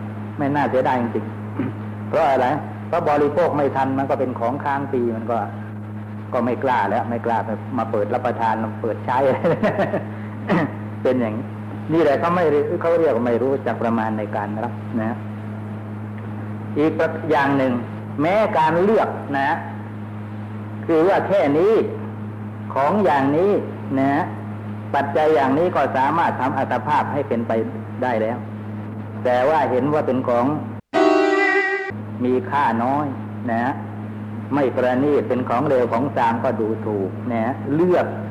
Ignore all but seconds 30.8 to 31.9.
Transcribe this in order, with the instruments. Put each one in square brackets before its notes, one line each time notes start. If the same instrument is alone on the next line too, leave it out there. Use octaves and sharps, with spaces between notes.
[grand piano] D#4 E4 F#4 [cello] G4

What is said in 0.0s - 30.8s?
ไม่น่าเสียดายจริงเพราะอะไรเพราะบริโภคไม่ทันมันก็เป็นของค้างปีมันก็ก็ไม่กล้าแล้ว ไม่กล้ามาเปิดรับประทานเปิดใช้เป็นอย่างนี่แหละเขาไม่เขาเรียกไม่รู้จักประมาณในการรับนะอีกอย่างหนึ่งแม้การเลือกนะคือว่าแค่นี้ของอย่างนี้นะปัจจัยอย่างนี้ก็สามารถทำอัตภาพให้เป็นไปได้แล้วแต่ว่าเห็นว่าเป็นของ